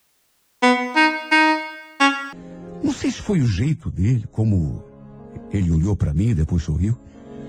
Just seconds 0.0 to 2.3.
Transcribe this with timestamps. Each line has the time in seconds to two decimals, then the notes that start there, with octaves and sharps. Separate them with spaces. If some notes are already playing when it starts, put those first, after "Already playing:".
0.62 B3
0.96 D#4
1.32 D#4
2.00 C#4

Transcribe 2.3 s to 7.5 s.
Não sei se foi o jeito dele, como ele olhou para mim e depois sorriu.